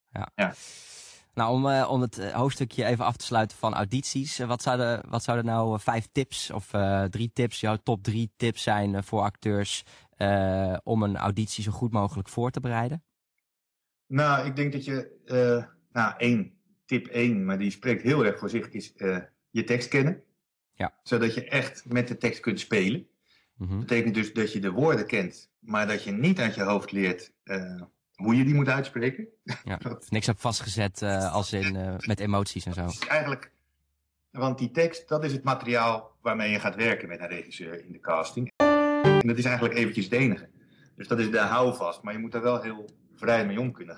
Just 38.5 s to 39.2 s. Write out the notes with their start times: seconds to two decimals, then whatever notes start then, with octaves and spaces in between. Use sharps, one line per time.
38.60 D4 D5
39.04 D3 G3 G4 G5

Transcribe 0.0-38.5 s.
ja. ja. Nou, om, uh, om het eh, hoofdstukje even af te sluiten van audities. Uh, wat, zouden, wat zouden nou vijf tips of uh, drie tips, jouw top drie tips zijn voor acteurs om een auditie zo goed mogelijk voor te bereiden? Nou, ik denk dat je, nou één, tip één, maar die spreekt heel erg voor zich, is je tekst kennen. Ja. Zodat je echt met de tekst kunt spelen. Mm -hmm. Dat betekent dus dat je de woorden kent, maar dat je niet uit je hoofd leert hoe je die moet uitspreken. Ja, niks heb vastgezet uh, als in uh, met emoties en zo. Eigenlijk, want die tekst, dat is het materiaal waarmee je gaat werken met een regisseur in de casting.